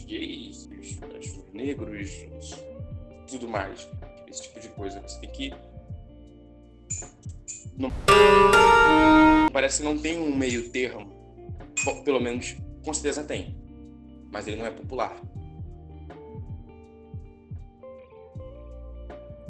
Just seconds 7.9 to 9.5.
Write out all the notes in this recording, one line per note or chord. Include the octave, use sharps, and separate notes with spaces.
G3 G#3
A4 A#4
D#4